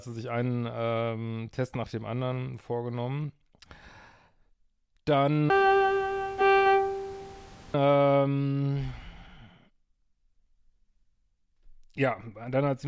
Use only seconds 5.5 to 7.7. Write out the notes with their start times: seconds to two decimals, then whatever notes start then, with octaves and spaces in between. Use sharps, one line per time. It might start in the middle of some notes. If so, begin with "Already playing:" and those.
Already playing: G4
6.40 G4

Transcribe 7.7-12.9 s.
ähm, ja, dann hat sie